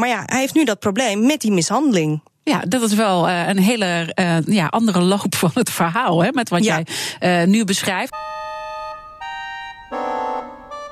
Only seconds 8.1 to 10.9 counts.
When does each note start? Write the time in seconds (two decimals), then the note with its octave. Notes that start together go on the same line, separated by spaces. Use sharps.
8.13 D#5 A5
9.21 G5 A#5
9.92 B3 C4 D4 D#4 A4 C#5
10.71 D5 D6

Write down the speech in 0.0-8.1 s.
Maar ja, hij heeft nu dat probleem met die mishandeling. Ja, dat is wel uh, een hele uh, ja, andere loop van het verhaal, hè, met wat ja. jij uh, nu beschrijft.